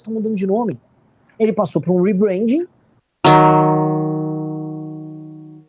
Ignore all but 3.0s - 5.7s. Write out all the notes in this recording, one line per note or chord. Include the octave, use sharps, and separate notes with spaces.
D#3 F#3